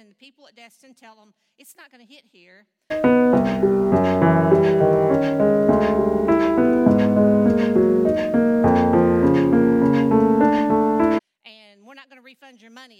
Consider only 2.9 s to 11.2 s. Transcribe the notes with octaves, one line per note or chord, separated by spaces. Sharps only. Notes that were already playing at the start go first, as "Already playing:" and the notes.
Already playing: D#4
B3
C2
G3
F#2
E3
G3
D#3
C#4
G#3
D2
G3
E4
B3
G#2
G#3
A#3
F#3
D#4
A#3
F2
F3
C#3
A#3
C#3
A3
D4
A3
E4